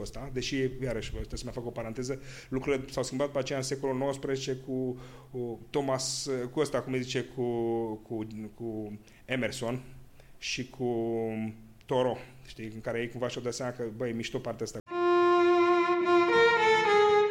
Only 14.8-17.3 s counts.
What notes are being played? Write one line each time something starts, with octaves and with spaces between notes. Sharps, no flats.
F4
F4
A#4
A4
G#4